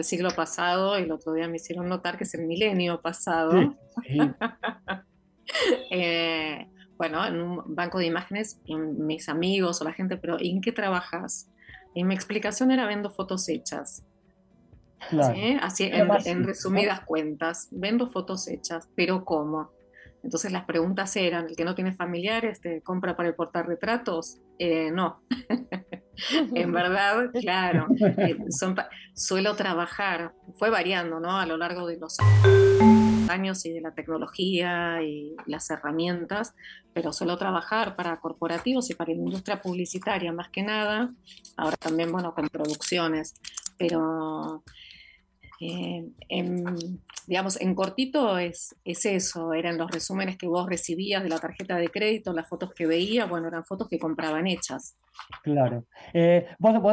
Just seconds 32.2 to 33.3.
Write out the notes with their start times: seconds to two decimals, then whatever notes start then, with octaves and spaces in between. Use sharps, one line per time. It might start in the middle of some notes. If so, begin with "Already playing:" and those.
32.21 G#2
32.44 G4
32.80 A3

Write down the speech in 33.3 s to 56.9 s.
años y de la tecnología y las herramientas, pero suelo trabajar para corporativos y para la industria publicitaria más que nada, ahora también, bueno, con producciones, pero eh, en, digamos, en cortito es, es, eso, eran los resúmenes que vos recibías de la tarjeta de crédito, las fotos que veías, bueno, eran fotos que compraban hechas. Claro. Eh, vos, vos,